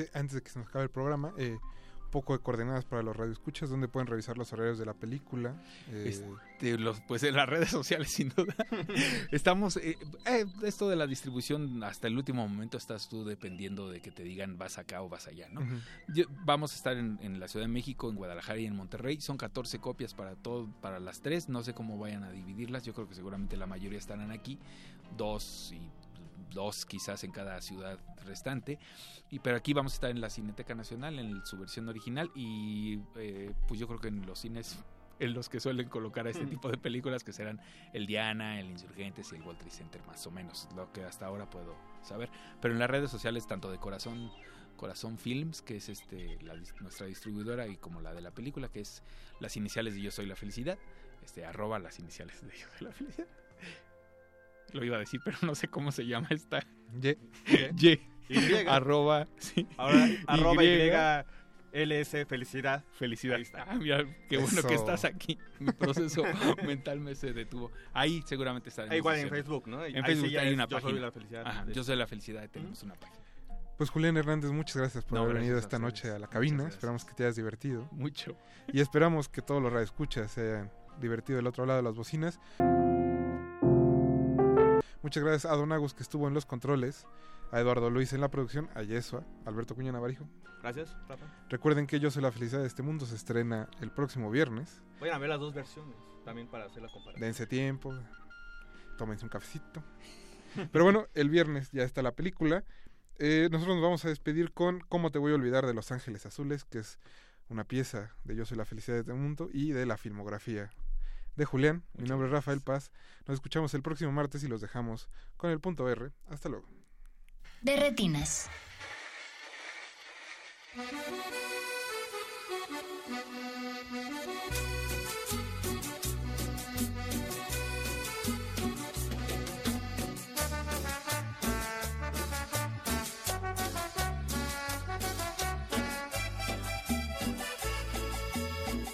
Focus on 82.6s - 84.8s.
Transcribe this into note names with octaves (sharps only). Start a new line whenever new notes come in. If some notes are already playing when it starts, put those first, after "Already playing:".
Already playing: E2 C3 F3 C4 E4 F4
D2 C3 F3 C4
G4
A4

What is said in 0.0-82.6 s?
antes de que se nos acabe el programa, eh, poco de coordenadas para los radioescuchas, donde pueden revisar los horarios de la película. Eh, Este, los, pues en las redes sociales, sin duda. Estamos. eh, eh, esto de la distribución, hasta el último momento estás tú dependiendo de que te digan vas acá o vas allá, ¿no? Yo- vamos a estar en, en la Ciudad de México, en Guadalajara y en Monterrey. Son 14 copias para todo, para las tres. No sé cómo vayan a dividirlas. Yo creo que seguramente la mayoría estarán aquí. Dos y dos quizás en cada ciudad restante. Y pero aquí vamos a estar en la Cineteca Nacional, en su versión original. Y eh, pues yo creo que en los cines en los que suelen colocar a este tipo de películas que serán el Diana, el Insurgentes y el World Trade Center más o menos, lo que hasta ahora puedo saber. Pero en las redes sociales tanto de Corazón Corazón Films, que es este la nuestra distribuidora y como la de la película, que es las iniciales de Yo soy la felicidad, este arroba las iniciales de Yo soy la felicidad. Lo iba a decir, pero no sé cómo se llama esta. Y. Y. Y. Arroba. sí. Ahora, arroba Y. Y, LS Felicidad. Felicidad. Ah, mira, qué bueno que estás aquí. Mi proceso mental me se detuvo. Ahí seguramente estaremos. Ah, igual en. Facebook, ¿no? En Ahí Facebook sí hay una Yo Soy página. la Felicidad. Ajá, Yo soy la felicidad y tenemos una página. Pues Julián Hernández, muchas gracias por No, haber gracias venido esta noche a la cabina. Esperamos que te hayas divertido. Mucho. Y esperamos que todos los radioescuchas se hayan divertido del otro lado de las bocinas.